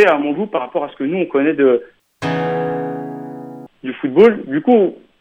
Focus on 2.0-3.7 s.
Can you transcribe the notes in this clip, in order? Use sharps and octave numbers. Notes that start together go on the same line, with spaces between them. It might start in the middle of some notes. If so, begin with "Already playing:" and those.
C#3 E3 B3 D#4